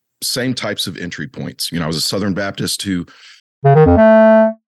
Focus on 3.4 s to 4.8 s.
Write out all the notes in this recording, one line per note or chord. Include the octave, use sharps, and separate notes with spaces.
C#3
D#3
F2
A3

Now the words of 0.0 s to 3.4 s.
same types of entry points. You know, I was a Southern Baptist who